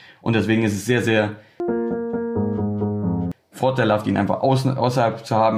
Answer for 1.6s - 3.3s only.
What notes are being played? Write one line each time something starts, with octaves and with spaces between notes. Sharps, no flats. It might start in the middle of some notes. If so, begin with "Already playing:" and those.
Already playing: F4
A#3
A#3
A#3
G#2
G#2
G#2
F2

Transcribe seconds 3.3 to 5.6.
vorteilhaft, ihn einfach außen, außerhalb zu haben.